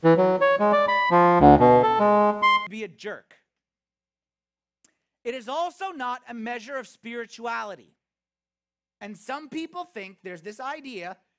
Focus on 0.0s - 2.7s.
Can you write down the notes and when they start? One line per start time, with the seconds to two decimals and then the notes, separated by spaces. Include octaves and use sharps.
0.04 E3
0.17 F#3
0.41 C#5
0.59 G#3
0.73 D5
0.88 B5
1.11 F3
1.40 D2
1.60 B2
1.83 A4
1.99 G#3
2.42 C6